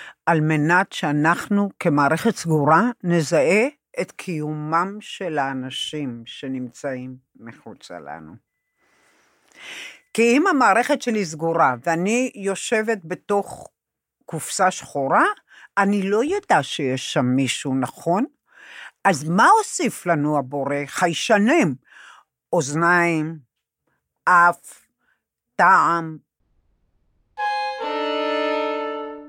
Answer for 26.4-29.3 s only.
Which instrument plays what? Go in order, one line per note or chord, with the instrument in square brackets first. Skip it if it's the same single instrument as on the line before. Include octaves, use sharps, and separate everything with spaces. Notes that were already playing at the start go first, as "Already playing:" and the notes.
[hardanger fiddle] C5 [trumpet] G#5
[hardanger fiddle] D4 D#4 [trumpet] A4